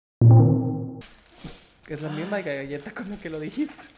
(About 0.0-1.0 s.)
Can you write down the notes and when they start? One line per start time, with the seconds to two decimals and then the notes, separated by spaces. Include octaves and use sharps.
0.21 A#2
0.31 C4
0.40 D#3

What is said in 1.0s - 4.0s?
Es la misma galleta con la que lo dijiste.